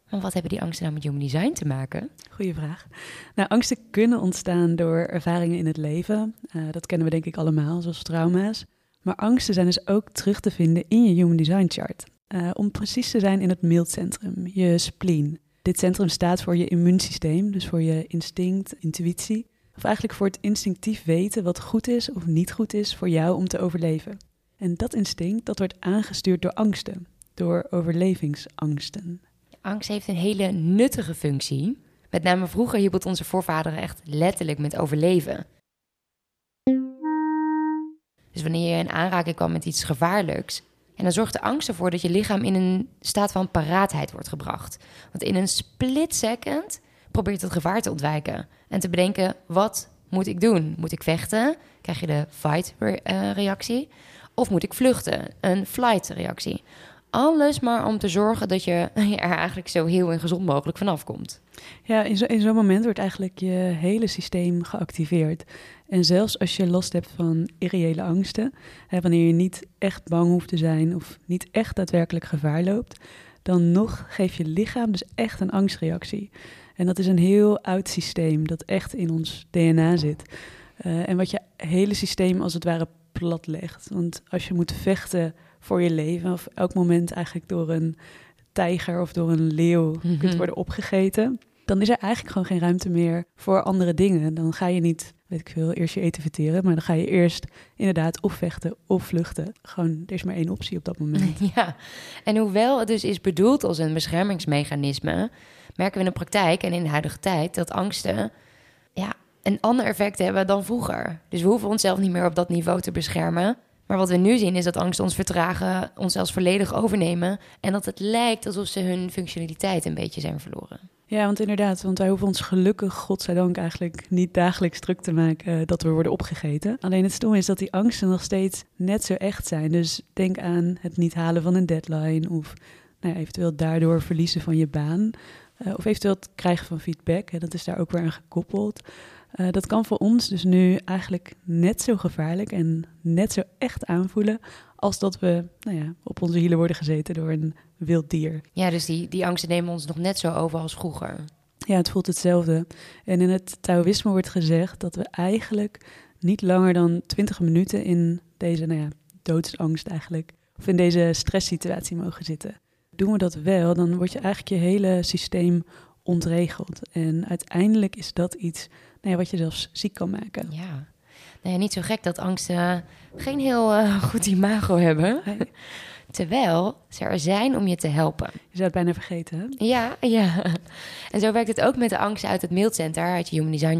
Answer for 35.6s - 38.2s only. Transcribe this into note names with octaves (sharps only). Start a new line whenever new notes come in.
C4
D#4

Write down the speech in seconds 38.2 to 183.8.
Dus wanneer je in aanraking kwam met iets gevaarlijks, en dan zorgt de angst ervoor dat je lichaam in een staat van paraatheid wordt gebracht. Want in een split second probeert het gevaar te ontwijken. En te bedenken, wat moet ik doen? Moet ik vechten? Krijg je de fight-reactie? Of moet ik vluchten? Een flight-reactie. Alles maar om te zorgen dat je er eigenlijk zo heel en gezond mogelijk vanaf komt. Ja, in zo'n zo moment wordt eigenlijk je hele systeem geactiveerd. En zelfs als je last hebt van irreële angsten, hè, wanneer je niet echt bang hoeft te zijn of niet echt daadwerkelijk gevaar loopt, dan nog geeft je lichaam dus echt een angstreactie. En dat is een heel oud systeem dat echt in ons DNA zit. Uh, en wat je hele systeem als het ware plat legt. Want als je moet vechten voor je leven, of elk moment eigenlijk door een tijger of door een leeuw mm -hmm. kunt worden opgegeten, dan is er eigenlijk gewoon geen ruimte meer voor andere dingen. Dan ga je niet, weet ik veel, eerst je eten verteren, maar dan ga je eerst inderdaad of vechten of vluchten. Gewoon, er is maar één optie op dat moment. Ja, en hoewel het dus is bedoeld als een beschermingsmechanisme, merken we in de praktijk en in de huidige tijd dat angsten ja, een ander effect hebben dan vroeger. Dus we hoeven onszelf niet meer op dat niveau te beschermen. Maar wat we nu zien is dat angsten ons vertragen, ons zelfs volledig overnemen. En dat het lijkt alsof ze hun functionaliteit een beetje zijn verloren. Ja, want inderdaad, want wij hoeven ons gelukkig, godzijdank, eigenlijk niet dagelijks druk te maken dat we worden opgegeten. Alleen het stomme is dat die angsten nog steeds net zo echt zijn. Dus denk aan het niet halen van een deadline of nou eventueel daardoor verliezen van je baan. Uh, of eventueel het krijgen van feedback, hè, dat is daar ook weer aan gekoppeld. Uh, dat kan voor ons dus nu eigenlijk net zo gevaarlijk en net zo echt aanvoelen als dat we nou ja, op onze hielen worden gezeten door een wild dier. Ja, dus die, die angsten nemen ons nog net zo over als vroeger. Ja, het voelt hetzelfde. En in het Taoïsme wordt gezegd dat we eigenlijk niet langer dan 20 minuten in deze nou ja, doodsangst eigenlijk, of in deze stresssituatie mogen zitten. Doen we dat wel, dan wordt je eigenlijk je hele systeem ontregeld. En uiteindelijk is dat iets ja, wat je zelfs ziek kan maken. Ja. Nou ja, niet zo gek dat angsten geen heel uh, goed imago hebben. Nee. Terwijl ze er zijn om je te helpen. Je zou het bijna vergeten, hè? Ja, ja. En zo werkt het ook met de angsten uit het Mailcenter, uit je Human Design